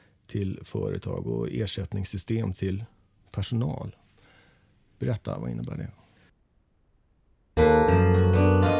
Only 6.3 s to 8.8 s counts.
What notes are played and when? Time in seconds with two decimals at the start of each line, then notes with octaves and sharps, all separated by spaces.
7.57 D#2 A#3 A4 B4
7.88 F#2 F3
8.14 F#4
8.33 B3 D4
8.62 F4 F#4 D#5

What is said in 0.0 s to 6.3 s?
till företag och ersättningssystem till personal. Berätta, vad innebär det?